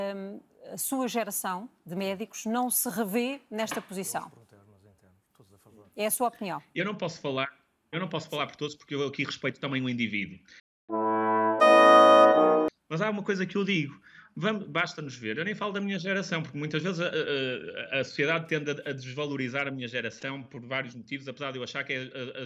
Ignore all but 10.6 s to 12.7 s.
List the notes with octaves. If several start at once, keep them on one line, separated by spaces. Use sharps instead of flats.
A2 E4
A2 B3 C#4 D#5
B1 D#3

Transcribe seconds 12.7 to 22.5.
Mas há uma coisa que eu digo. Basta-nos ver. Eu nem falo da minha geração, porque muitas vezes a, a, a sociedade tende a, a, desvalorizar a minha geração por vários motivos, apesar de eu achar que é a,